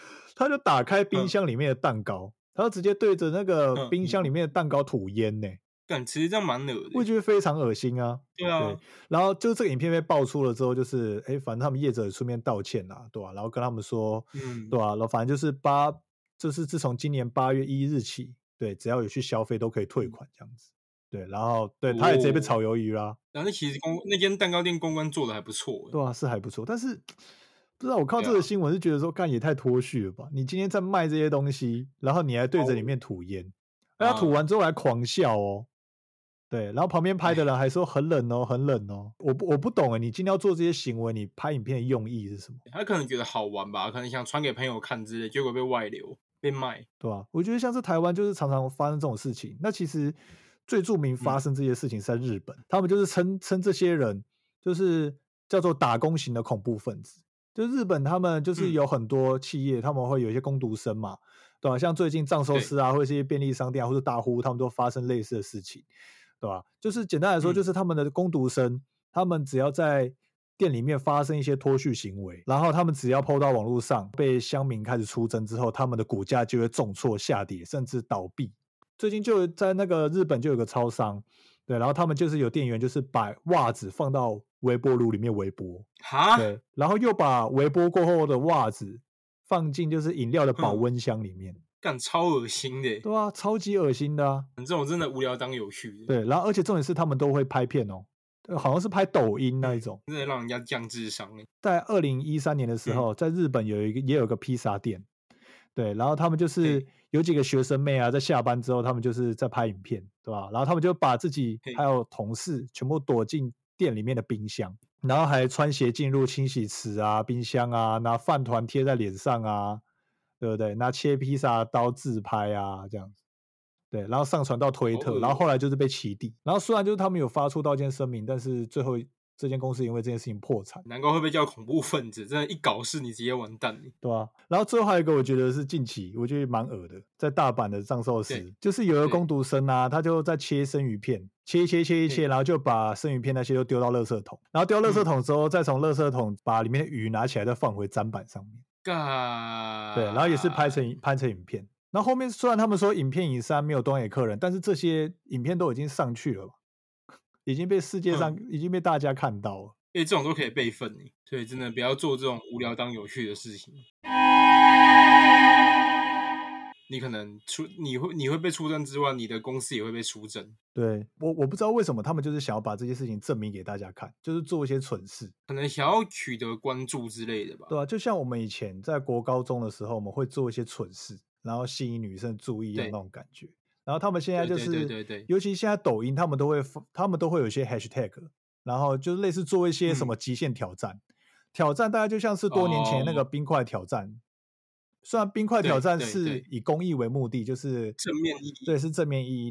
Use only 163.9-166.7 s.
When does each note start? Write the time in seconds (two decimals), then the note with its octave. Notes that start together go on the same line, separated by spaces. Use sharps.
164.08 C4 D#4 D#5 G5 G#5 B5